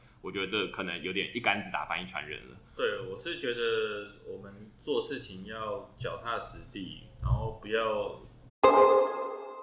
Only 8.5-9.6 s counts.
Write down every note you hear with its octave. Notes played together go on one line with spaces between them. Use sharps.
G#4 C5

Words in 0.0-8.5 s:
我觉得这可能有点一竿子打翻一船人了。对，我是觉得我们做事情要脚踏实地，然后不要